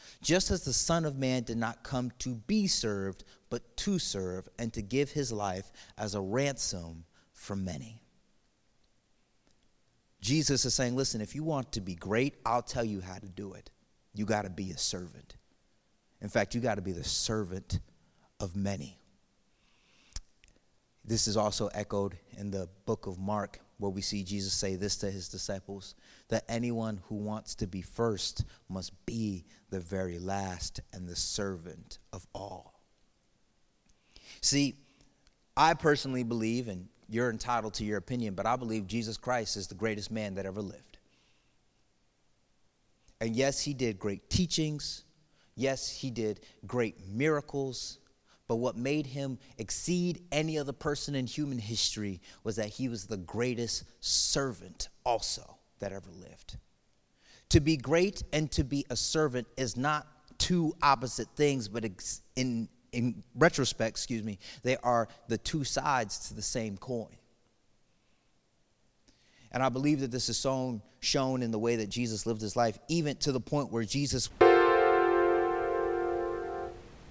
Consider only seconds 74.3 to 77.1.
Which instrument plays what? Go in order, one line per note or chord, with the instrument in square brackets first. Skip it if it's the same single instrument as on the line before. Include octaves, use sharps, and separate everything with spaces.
[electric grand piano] F4 G4 A4 A#4 C5 F#5